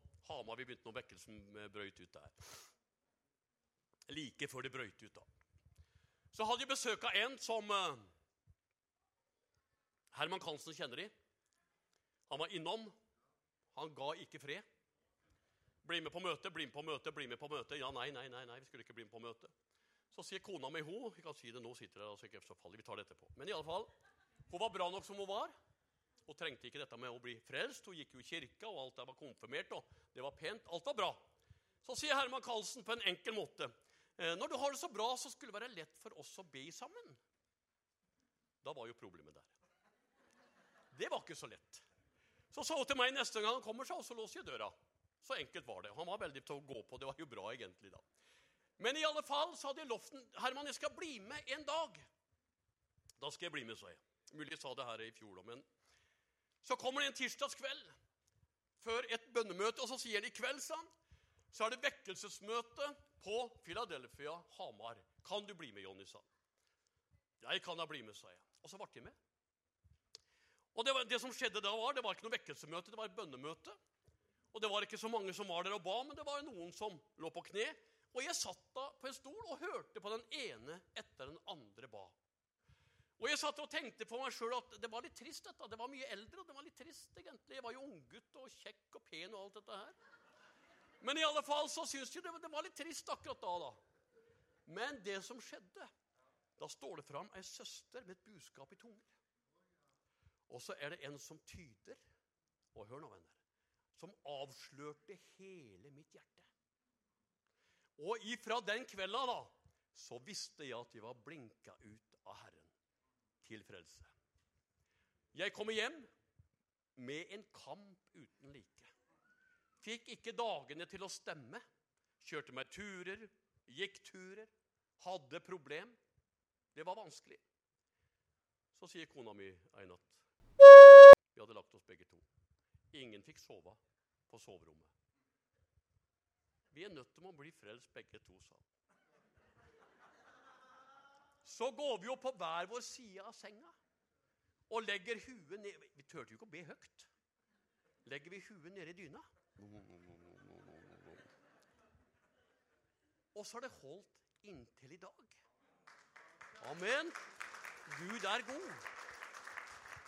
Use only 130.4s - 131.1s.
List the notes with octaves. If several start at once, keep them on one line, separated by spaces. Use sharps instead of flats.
C#5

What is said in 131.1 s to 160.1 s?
Vi hadde lagt oss begge to. Ingen fikk sove på soverommet. Vi er nødt til å bli frelst begge to, sa han. Så går vi jo på hver vår side av senga og legger huet ned Vi turte jo ikke å be høyt. Legger vi huet nedi dyna. Og så har det holdt inntil i dag. Amen. Gud er god.